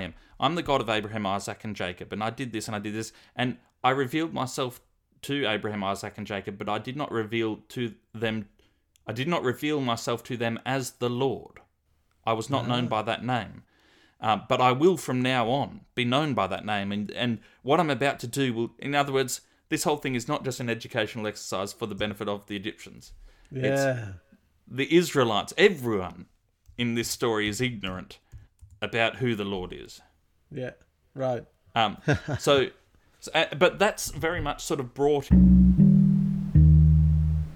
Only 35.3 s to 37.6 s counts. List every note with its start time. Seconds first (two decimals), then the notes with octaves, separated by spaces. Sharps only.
35.31 C2 F#3 C4 D4
35.78 D#3 G3
36.55 D#2 D#3